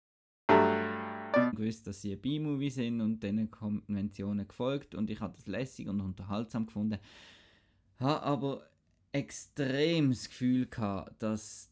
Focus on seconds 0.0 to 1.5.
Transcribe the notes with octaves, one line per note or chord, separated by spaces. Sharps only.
G2 F#3 A3
B2 D5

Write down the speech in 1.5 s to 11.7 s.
gewusst, dass sie ein B-Movie sind und diesen Konventionen gefolgt. Und ich habe das lässig und unterhaltsam gefunden. Habe aber extrem das Gefühl gehabt, dass